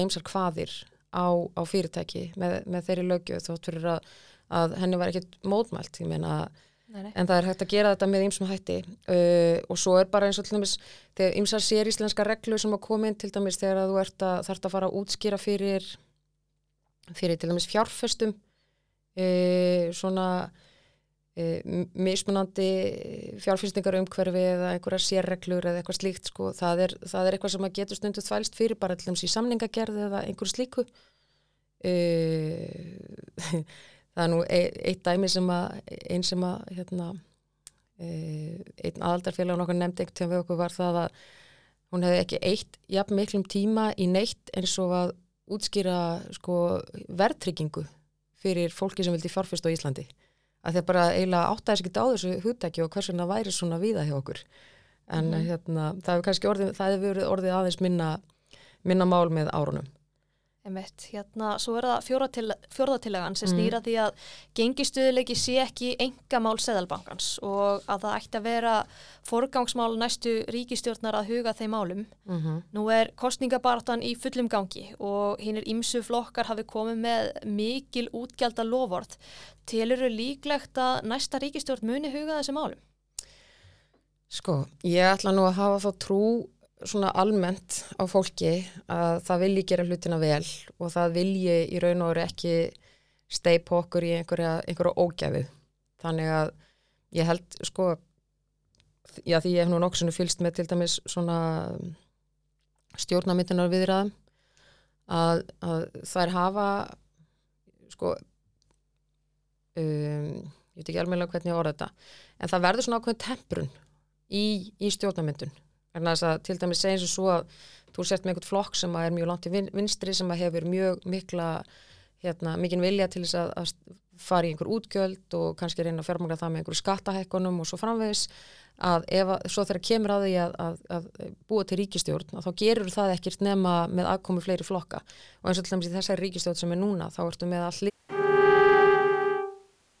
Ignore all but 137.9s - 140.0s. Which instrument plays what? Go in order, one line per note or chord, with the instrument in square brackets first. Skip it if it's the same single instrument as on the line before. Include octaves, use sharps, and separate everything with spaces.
[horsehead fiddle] G4 G#4